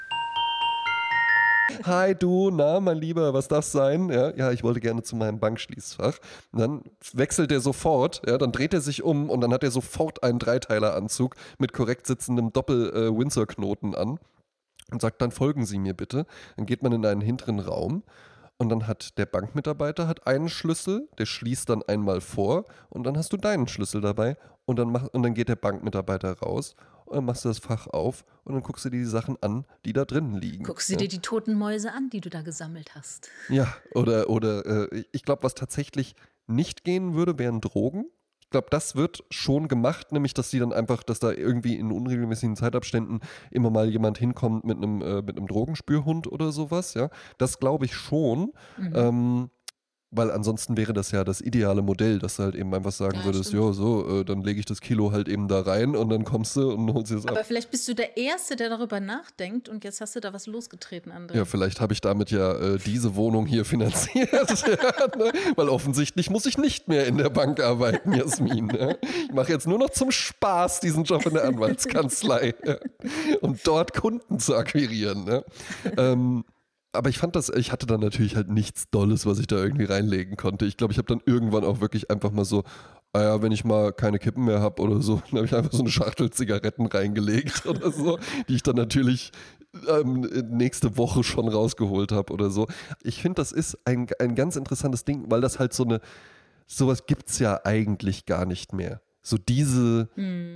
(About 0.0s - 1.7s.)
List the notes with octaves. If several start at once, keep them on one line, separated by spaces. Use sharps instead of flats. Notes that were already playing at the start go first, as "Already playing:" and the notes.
Already playing: G6
A#5 F7
A#5 G7
A#5 F7
F6 C7
A#5 A#6
A6
A#5